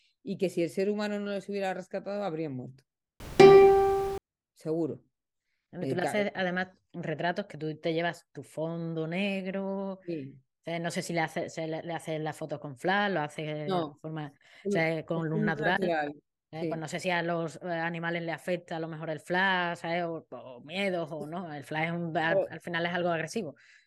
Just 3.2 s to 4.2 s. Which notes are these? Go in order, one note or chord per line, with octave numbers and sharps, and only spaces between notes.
G4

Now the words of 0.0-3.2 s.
y que si el ser humano no los hubiera rescatado habrían muerto,